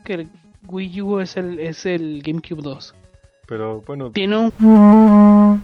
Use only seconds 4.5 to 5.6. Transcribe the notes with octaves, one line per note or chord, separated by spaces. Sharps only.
A3
G#3
A3
G#3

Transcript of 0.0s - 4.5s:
que el Wii U es el, es el GameCube 2. pero bueno Tiene un